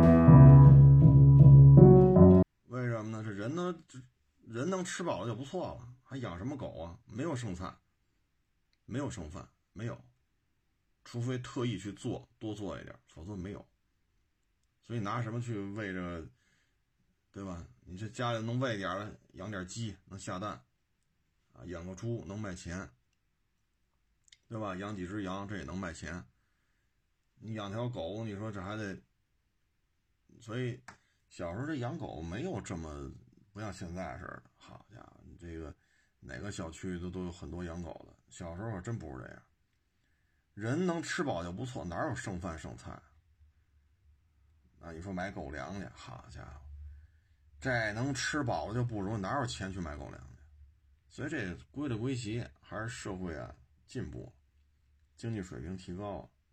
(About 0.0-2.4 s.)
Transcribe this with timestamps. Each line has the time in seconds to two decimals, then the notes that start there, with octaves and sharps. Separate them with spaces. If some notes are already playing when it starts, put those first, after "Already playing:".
Already playing: E2
0.27 C#2
0.65 C#2
1.02 C#2
1.40 C#2
1.77 F#3
2.16 F#2